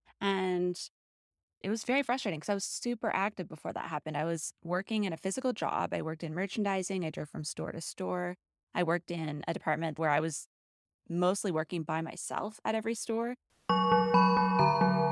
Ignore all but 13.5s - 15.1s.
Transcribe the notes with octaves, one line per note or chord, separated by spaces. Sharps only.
F#3 C#6
F#3
F#3 B5
F#3
D3 A#5
F#3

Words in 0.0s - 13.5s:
and it was very frustrating because I was super active before that happened. I was working in a physical job, I worked in merchandising, I drove from store to store. I worked in a department where I was mostly working by myself at every store.